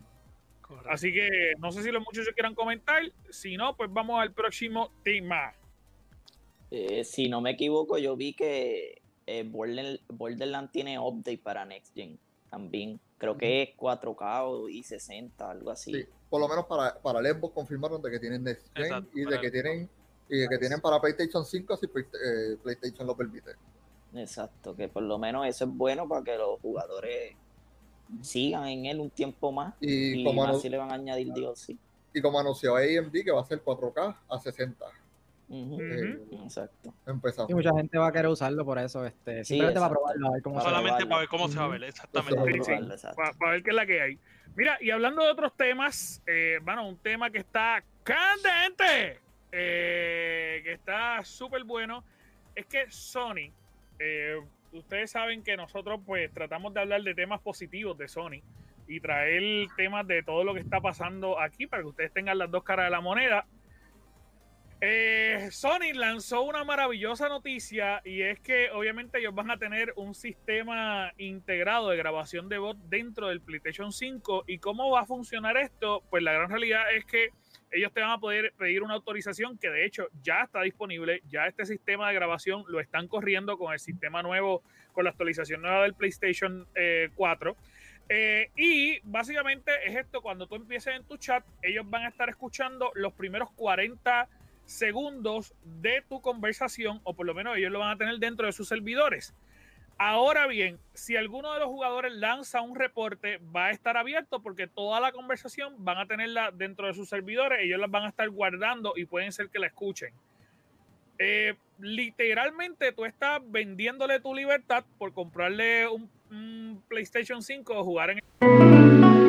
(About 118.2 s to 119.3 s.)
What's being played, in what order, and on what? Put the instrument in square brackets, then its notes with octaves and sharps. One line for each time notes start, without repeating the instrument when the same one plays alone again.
[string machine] B2 A3 C#4 [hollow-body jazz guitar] B3
[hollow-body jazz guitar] E4
D4
F#4